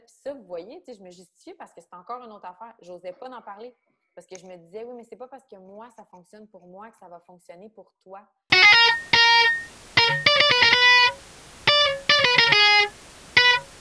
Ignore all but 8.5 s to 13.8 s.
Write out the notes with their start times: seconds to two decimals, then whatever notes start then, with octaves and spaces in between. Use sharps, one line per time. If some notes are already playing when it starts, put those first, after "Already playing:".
8.53 F#4
8.62 G#4
8.72 A#4
9.14 A#4
9.99 A#4
10.27 D5
10.41 D5
10.52 B4
10.63 A#4
10.73 B4
11.69 D5
12.10 D5
12.25 B4
12.39 A#4
12.53 G#4
13.37 B4